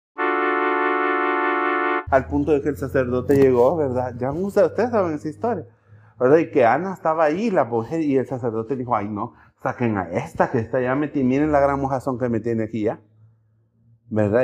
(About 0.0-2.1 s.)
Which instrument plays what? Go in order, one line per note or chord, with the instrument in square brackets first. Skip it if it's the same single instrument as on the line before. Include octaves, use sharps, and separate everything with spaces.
[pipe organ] D4 F4 F#4 A4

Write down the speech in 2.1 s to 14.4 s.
al punto de que el sacerdote llegó, ¿verdad? Ya ustedes saben esa historia, ¿verdad? Y que Ana estaba ahí la mujer y el sacerdote dijo, ay no, saquen a esta que está ya metida, miren la gran mojazón que me tiene aquí ya. ¿Verdad?